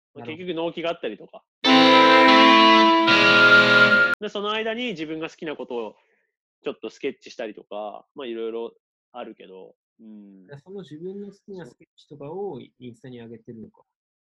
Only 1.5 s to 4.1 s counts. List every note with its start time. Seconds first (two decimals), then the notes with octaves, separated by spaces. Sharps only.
1.65 C4 E4 A4 B4
2.28 A3
3.08 B2 F3 G#3 D5 F6